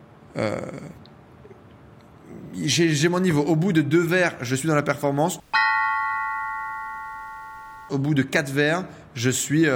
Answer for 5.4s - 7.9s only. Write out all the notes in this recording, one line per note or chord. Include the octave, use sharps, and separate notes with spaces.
A5 C#6 F6 F#6 A#6 B6